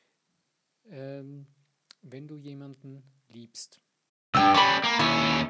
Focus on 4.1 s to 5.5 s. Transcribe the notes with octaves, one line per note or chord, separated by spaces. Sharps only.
C#2 G2 G5 E6
G3 C#4 B5 D6
A#3
D#2 C#4 E4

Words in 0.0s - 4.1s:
Ähm, wenn du jemanden liebst